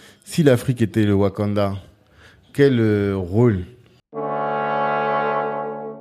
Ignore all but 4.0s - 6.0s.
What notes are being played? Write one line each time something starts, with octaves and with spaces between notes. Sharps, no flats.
D2 D3 A3 C#4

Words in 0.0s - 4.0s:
Si l'Afrique était le Wakanda, quel euh, rôle